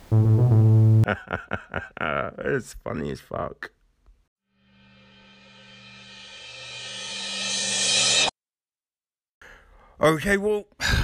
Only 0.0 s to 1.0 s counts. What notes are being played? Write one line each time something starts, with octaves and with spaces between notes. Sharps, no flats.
A2
A2
B2
A2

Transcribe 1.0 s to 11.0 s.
it's funny as fuck. Okay, well,